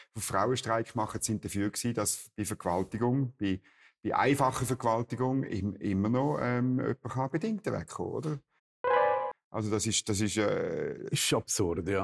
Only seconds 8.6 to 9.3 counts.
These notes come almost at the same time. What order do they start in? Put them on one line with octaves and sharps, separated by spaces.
B4 C5 G#5 B5 D5